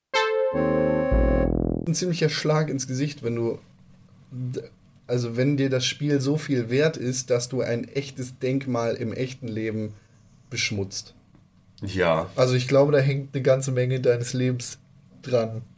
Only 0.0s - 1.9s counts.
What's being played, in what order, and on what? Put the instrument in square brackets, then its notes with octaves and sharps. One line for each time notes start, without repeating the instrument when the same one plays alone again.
[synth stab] A4 C5
[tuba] D#2 [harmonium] C4 C#5
[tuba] E1 [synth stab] A1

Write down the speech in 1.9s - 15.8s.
ein ziemlicher Schlag ins Gesicht, wenn du, also wenn dir das Spiel so viel wert ist, dass du ein echtes Denkmal im echten Leben beschmutzt. Ja. Also ich glaube, da hängt eine ganze Menge deines Lebens dran.